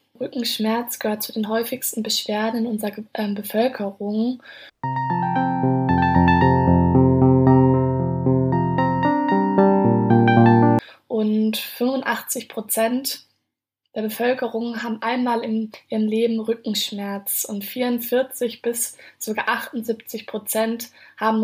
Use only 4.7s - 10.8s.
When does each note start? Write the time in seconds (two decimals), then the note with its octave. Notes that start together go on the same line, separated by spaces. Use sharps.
4.84 C3 A#5
4.96 A#5
5.10 F3 A5
5.23 G5
5.36 C4 G5
5.63 C3
5.89 F2 A5
5.98 G5
6.02 A5
6.15 F2 A#5
6.28 A5
6.41 C3 A#5
6.67 F2
6.95 C3
7.21 C3
7.47 C3 A#5
7.74 C4
8.00 F3
8.26 C3
8.52 F3 A#5
8.78 C4 A#5
9.03 D4 A#5
9.29 G3 A#5
9.58 G3 A5
9.85 A#2
10.10 A#2 G5
10.28 G5
10.37 A#2
10.46 A5
10.63 D4